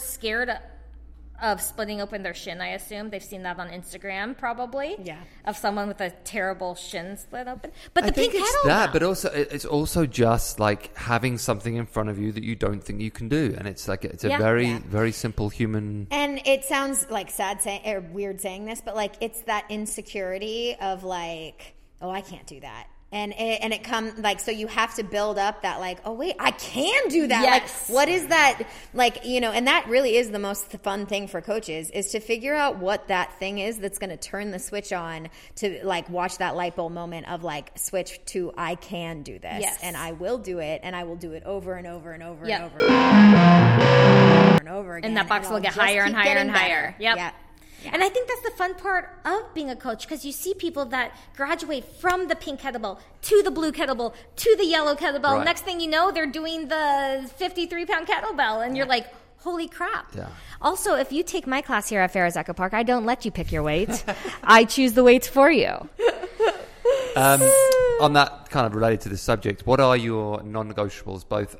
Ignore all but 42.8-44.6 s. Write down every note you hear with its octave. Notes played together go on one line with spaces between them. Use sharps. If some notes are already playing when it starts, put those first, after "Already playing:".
Already playing: A4 B4
C4
G#3
F3
A#2
C3 B4 C#5
G3
E3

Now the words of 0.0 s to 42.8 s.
scared of splitting open their shin, I assume. They've seen that on Instagram, probably. Yeah. Of someone with a terrible shin split open. But the I think pink it's kettlebell. that, but also it's also just like having something in front of you that you don't think you can do, and it's like it's a Yeah. very Yeah. very simple human. And it sounds like sad saying or weird saying this, but like it's that insecurity of like, oh, I can't do that. And it, and it comes like so you have to build up that like oh wait I can do that Yes. like what is that like you know and that really is the most fun thing for coaches is to figure out what that thing is that's going to turn the switch on to like watch that light bulb moment of like switch to I can do this Yes. and I will do it and I will do it over and over and over Yep. and over